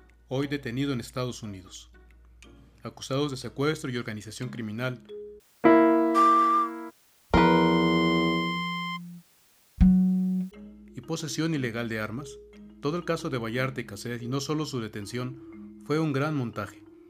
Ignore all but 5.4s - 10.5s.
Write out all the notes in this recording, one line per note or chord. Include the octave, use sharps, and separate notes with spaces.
A#3 E4
D6
E2 F3 A#4 B4 C6
F#3